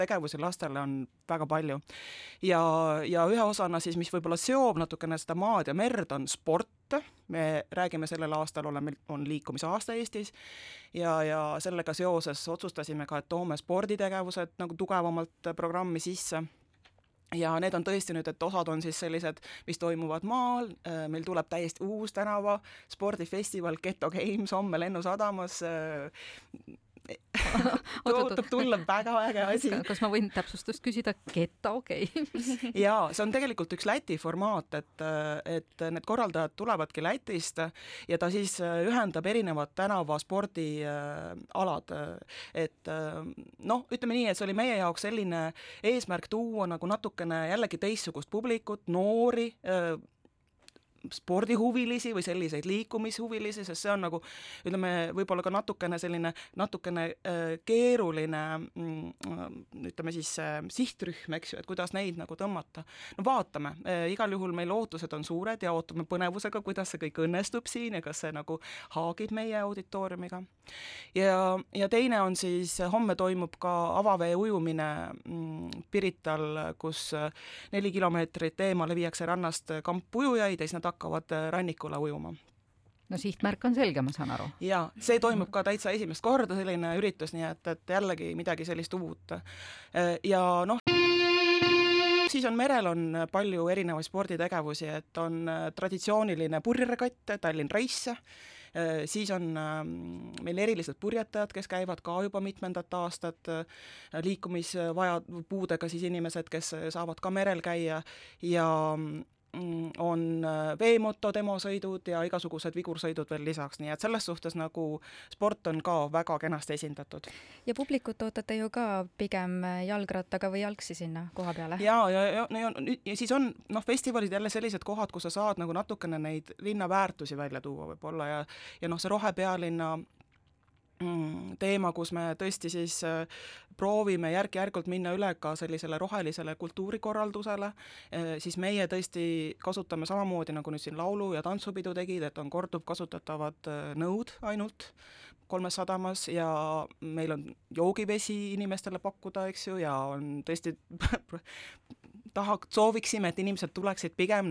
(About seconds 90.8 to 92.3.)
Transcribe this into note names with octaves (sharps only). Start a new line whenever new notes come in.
F4
F4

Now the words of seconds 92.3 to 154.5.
siis on merel on palju erinevaid sporditegevusi, et on äh, traditsiooniline purjeregatt Tallinn Race, siis on ähm, meil erilised purjetajad, kes käivad ka juba mitmendat aastat, liikumisvaja, puudega siis inimesed, kes saavad ka merel käia ja Mm, on äh, veemoto demosõidud ja igasugused vigursõidud veel lisaks, nii et selles suhtes nagu sport on ka väga kenasti esindatud. ja publikut ootate ju ka pigem jalgrattaga või jalgsi sinna koha peale? jaa, ja, ja, ja, ja, ja siis on noh, festivalid jälle sellised kohad, kus sa saad nagu natukene neid linna väärtusi välja tuua võib-olla ja ja noh, see rohepealinna Mm, teema, kus me tõesti siis äh, proovime järk-järgult minna üle ka sellisele rohelisele kultuurikorraldusele, äh, siis meie tõesti kasutame samamoodi, nagu nüüd siin laulu- ja tantsupidu tegid, et on korduvkasutatavad äh, nõud ainult kolmes sadamas ja meil on joogivesi inimestele pakkuda, eks ju, ja on tõesti taha, sooviksime, et inimesed tuleksid pigem